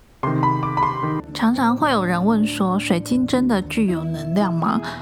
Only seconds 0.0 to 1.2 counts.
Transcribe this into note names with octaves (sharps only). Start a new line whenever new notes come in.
C3 D#3 C6
B5
D6
B5
C6
D#3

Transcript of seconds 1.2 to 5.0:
常常会有人问说，水晶真的具有能量吗？